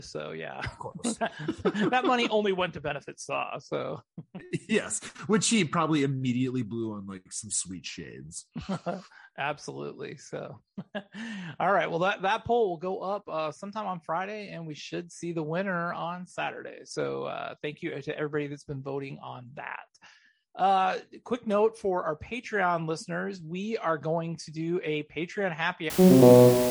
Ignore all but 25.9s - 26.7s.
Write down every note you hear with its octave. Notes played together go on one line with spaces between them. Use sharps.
F#3
C3
B2